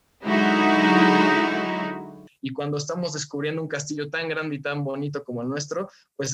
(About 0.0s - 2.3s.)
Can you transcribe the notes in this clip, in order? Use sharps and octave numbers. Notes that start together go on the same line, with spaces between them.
D3 F#3 G#3 D#4 E4 F#4